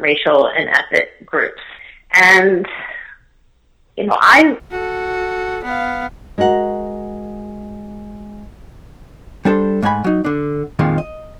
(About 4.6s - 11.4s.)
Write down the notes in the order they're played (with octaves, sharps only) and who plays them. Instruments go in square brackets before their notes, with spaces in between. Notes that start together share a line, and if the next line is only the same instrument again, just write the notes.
[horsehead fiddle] F#4 A4
B3 F5
[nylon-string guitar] G#3 F#4 A#4 F#5
[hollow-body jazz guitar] G3 D4 A4 C5
G#2 G#3 A3 G#5 B5
F#3 D#4
D3 D4
F2 A#2 D#3 F3 G#3
D#5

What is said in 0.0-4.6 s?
racial and ethnic groups. And, you know, I